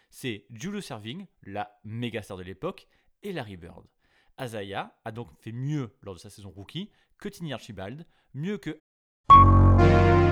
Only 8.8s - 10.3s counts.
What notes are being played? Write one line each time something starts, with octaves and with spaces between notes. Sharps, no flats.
F#1 C#6
F#2 D#3 F4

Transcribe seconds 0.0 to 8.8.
C'est Julius Serving, la méga star de l'époque, et Larry Bird. Azaya a donc fait mieux lors de sa saison rookie que Tiny Archibald, mieux que